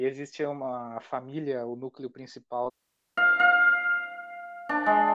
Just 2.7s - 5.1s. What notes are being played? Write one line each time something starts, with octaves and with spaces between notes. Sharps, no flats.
F5
F5
D4
G#3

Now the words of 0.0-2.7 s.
existe uma família, o núcleo principal